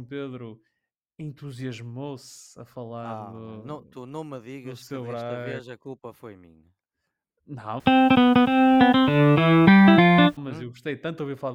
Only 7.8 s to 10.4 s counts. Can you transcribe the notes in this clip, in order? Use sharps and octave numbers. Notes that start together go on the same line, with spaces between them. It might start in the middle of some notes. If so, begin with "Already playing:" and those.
C4
C4
B3
B3
C4
B3
C4
D3 D4
E3 E4
G3 G4
E4
F3 F4
D4